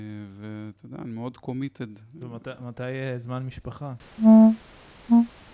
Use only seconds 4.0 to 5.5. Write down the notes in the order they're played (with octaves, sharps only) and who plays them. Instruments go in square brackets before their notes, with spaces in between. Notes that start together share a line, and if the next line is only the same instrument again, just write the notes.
[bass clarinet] A3
A#3